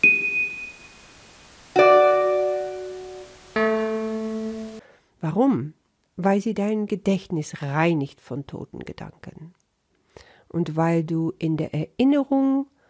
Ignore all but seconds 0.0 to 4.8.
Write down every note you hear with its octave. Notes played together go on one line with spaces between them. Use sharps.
D#7
F#4 D5
A3